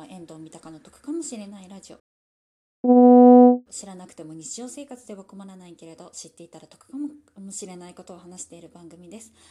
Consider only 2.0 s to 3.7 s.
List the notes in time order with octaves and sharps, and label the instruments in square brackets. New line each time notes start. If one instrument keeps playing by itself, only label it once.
[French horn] B3